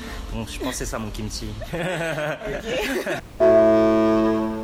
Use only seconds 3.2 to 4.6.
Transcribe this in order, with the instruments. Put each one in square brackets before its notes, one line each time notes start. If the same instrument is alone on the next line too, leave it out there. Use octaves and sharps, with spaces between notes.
[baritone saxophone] A2 [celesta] F#4 E5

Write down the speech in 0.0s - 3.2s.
donc je pense que c'est ça mon kimchi.